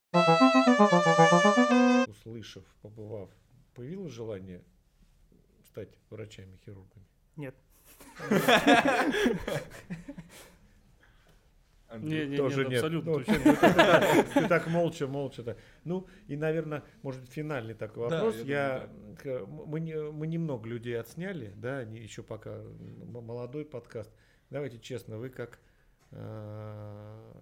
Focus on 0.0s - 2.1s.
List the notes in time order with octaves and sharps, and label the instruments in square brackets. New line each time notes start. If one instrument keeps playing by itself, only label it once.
[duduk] F3 [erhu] E5
[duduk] E3
C4
C4
[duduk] B3 [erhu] D5
[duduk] G#3
F3
E3
E3
F3
G#3
B3
[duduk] B3 [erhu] C5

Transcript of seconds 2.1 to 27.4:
услышав, побывав, появилось желание стать врачами-хирургами? Нет. Не, не, тоже нет, абсолютно. Ну, ты, ты, так, ты так молча, молча. Так. Ну, и, наверное, может быть, финальный такой вопрос. Да, я, я думаю, да. мы, не, мы немного людей отсняли, да, они еще пока молодой подкаст. Давайте честно, вы как э,